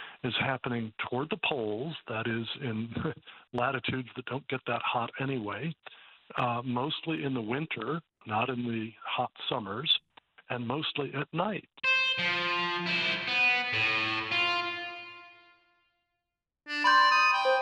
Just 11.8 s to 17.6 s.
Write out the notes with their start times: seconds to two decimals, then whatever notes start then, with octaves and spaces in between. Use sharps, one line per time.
11.84 C5
12.18 F3
12.86 E4 C5
13.27 B3
13.73 A2
14.31 F4
16.68 D4
16.84 D5 B5 C6 G6
17.11 D#6
17.33 G5
17.45 C5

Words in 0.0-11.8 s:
is happening toward the poles, that is, in latitudes that don't get that hot anyway, uh, mostly in the winter, not in the hot summers, and mostly at night.